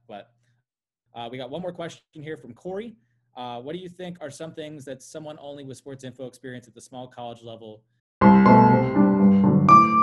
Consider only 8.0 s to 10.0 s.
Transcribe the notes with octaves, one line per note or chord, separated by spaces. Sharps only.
C2 C6
B2 A3 C6
C3
G3 D4
G2
D3 F#3
A2 D6